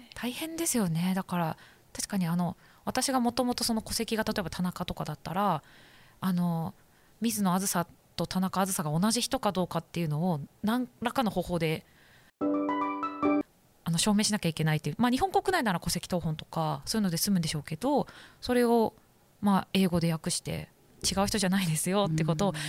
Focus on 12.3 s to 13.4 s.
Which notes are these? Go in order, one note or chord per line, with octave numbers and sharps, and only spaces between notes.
D4 G4 B4 E6
D6
B5
D6
E6
D4 G4 D6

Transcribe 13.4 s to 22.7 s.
あの証明しなきゃいけないっていう、まあ、日本国内なら戸籍謄本とかそういうので済むんでしょうけどそれをまあ英語で訳して違う人じゃないですよってことを